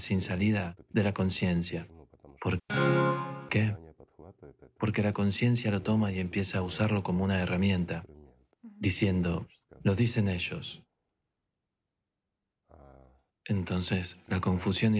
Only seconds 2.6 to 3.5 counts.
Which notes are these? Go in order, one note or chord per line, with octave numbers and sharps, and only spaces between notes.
C#3 F3 G#3